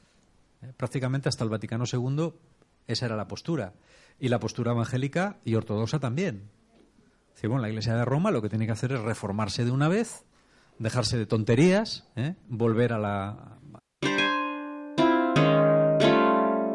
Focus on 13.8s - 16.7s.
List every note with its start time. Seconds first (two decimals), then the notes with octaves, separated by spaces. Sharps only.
14.03 G3 D4 C5 A#5
14.18 G#5
14.98 C4 E4 F4
15.36 D#3 G#3 C#4 D#4
16.00 G3 A3 C#4 F4